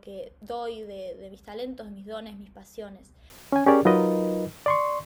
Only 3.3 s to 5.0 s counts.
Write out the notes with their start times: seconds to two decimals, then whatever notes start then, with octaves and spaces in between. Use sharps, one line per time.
3.52 C#4 G#5
3.66 C#4 G4 G#4 A#4 C#5 D5
3.85 F#3 D#4 F4 A#4 B4 D#5
4.66 D5 C6 C#6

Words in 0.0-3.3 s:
que doy, de, mis talentos, mis dones, mis pasiones.